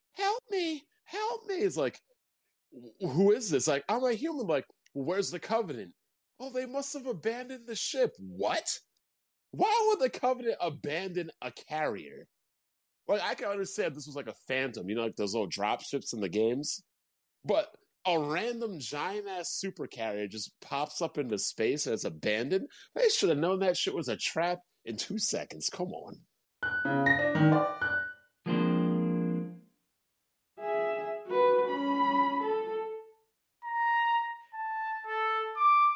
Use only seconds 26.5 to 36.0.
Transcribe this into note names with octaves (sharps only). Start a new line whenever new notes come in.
F#6
C#3
A#6
D4
D#3
D5
F#6
F3 G#3 A#3 C4 D4 C5
G#4 E5
F#4 B4
C#4 B5
A4
A#5
A5
A4
D6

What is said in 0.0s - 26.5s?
Help me! Help me! It's like, "Wh- who is this? Like, I'm a human. Like, where's the Covenant? Oh, they must have abandoned the ship. What? Why would the Covenant abandon a carrier? Like, I can understand this was like a phantom, you know, like those little drop ships in the games. But a random giant ass super carrier just pops up into space and it's abandoned. They should have known that shit was a trap in two seconds. Come on.